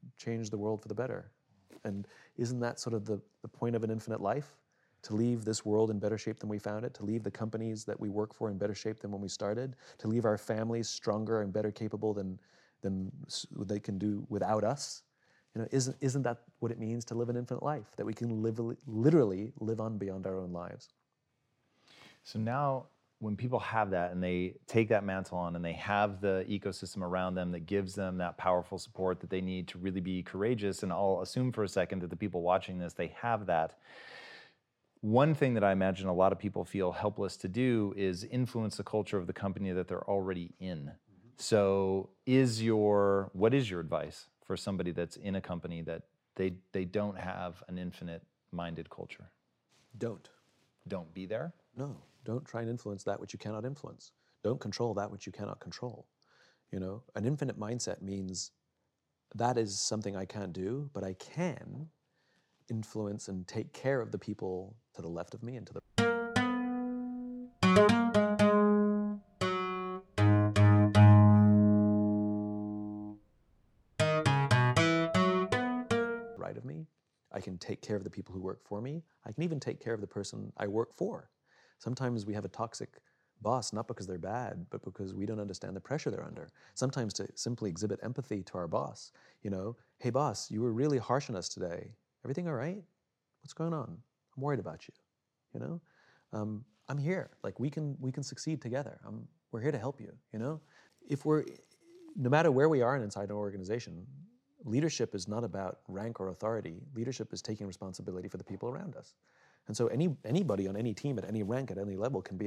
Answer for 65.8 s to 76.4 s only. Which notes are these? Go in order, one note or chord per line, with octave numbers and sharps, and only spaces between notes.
A#3
B3
F#3
G#3
A#3
G#3
G#3
F#3
G#2
G#2
G#2
D#3
C#3
B2
E3
F#3
B3
A#3